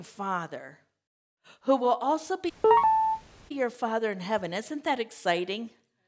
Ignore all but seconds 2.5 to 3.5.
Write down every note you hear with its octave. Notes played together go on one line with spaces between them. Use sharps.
A4
A#5
C#6
A5